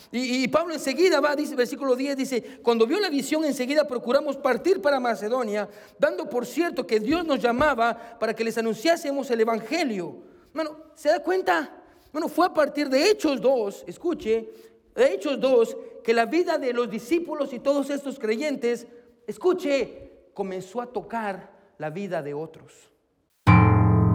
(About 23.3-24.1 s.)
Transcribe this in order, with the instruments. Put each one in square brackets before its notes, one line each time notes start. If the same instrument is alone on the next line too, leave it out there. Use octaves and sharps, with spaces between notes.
[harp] F1 A2 G#3 C6 D7